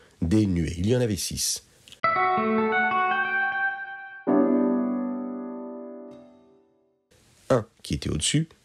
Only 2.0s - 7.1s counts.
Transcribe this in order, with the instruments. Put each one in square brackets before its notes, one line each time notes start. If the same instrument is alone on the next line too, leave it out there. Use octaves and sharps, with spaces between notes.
[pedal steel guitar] E5
F#4
A3
A4
F#5
F#4
G5
G5
G5
[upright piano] G3 B3 D4 E4 C#5